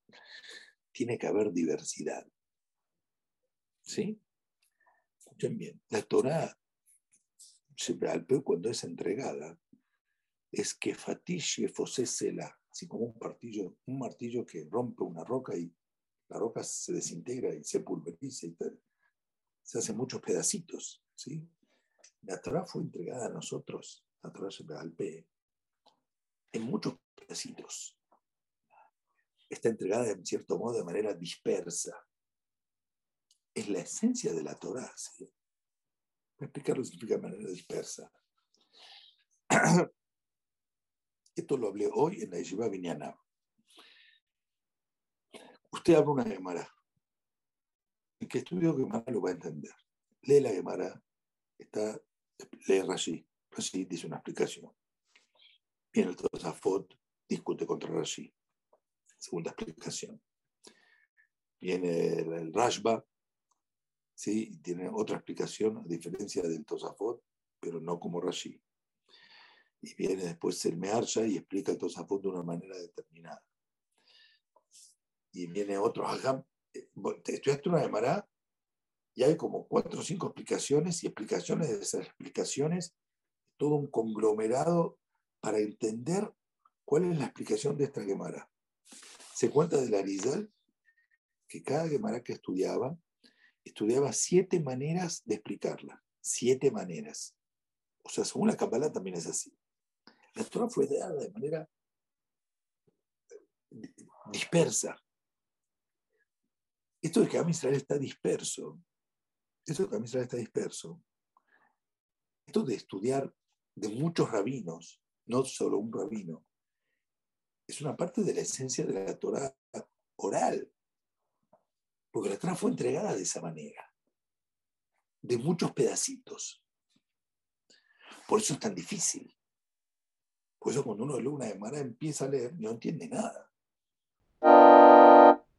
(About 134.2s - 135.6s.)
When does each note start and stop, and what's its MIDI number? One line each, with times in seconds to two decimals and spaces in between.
134.44 135.30 59
134.44 135.30 62
134.44 135.30 65
134.44 135.30 70
134.44 135.30 75
134.44 135.30 79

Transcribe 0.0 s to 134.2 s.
Tiene que haber diversidad. ¿Sí? Escuchen bien, la Torah, cuando es entregada, es que fatiche fosesela, así como un martillo, un martillo que rompe una roca y la roca se desintegra y se pulveriza y se hace muchos pedacitos. ¿sí? La Torah fue entregada a nosotros, la Torah Alpe, en muchos pedacitos. Está entregada en cierto modo de manera dispersa es la esencia de la Torah. ¿sí? Voy a explicar lo que significa de manera dispersa. Esto lo hablé hoy en la Yeshiva Vinyana. Usted abre una Gemara. El que estudió Gemara lo va a entender. Lee la Gemara, está, lee Rashi. Rashi dice una explicación. Viene el Tosafot, discute contra Rashi. Segunda explicación. Viene el Rashba, ¿sí? tiene otra explicación a diferencia del Tosafot, pero no como Rashi. Y viene después el Mearsha y explica el Tosafot de una manera determinada. Y viene otro Hagam. Eh, estudiaste una Gemara y hay como cuatro o cinco explicaciones y explicaciones de esas explicaciones, todo un conglomerado para entender cuál es la explicación de esta Gemara. Se cuenta de la Arizal que cada Gemara que estudiaba estudiaba siete maneras de explicarla. Siete maneras. O sea, según la Kabbalah también es así. La Torah fue dada de manera dispersa. Esto de que Am Israel está disperso, esto de que Am Israel está disperso, esto de estudiar de muchos rabinos, no solo un rabino, es una parte de la esencia de la Torah oral. Porque la Torah fue entregada de esa manera, de muchos pedacitos. Por eso es tan difícil. Por eso cuando uno lee una Gemara empieza a leer, no entiende nada.